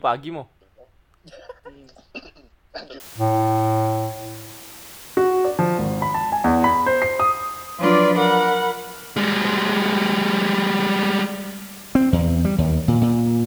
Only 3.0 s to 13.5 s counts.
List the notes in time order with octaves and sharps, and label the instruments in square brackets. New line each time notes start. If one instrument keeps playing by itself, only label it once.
[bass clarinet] A2
[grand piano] F#4
D5
F3
G#1
B5
A5
G#5
E2
B5
C5
C7
D#6
[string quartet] F3 F#3 D4 F4 B4 D5
A#4 F#5 B5
[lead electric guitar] G3 G#3
[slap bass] C4
E2
G3
D#2
A#2
A#2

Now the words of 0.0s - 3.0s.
pagi mau. Nanti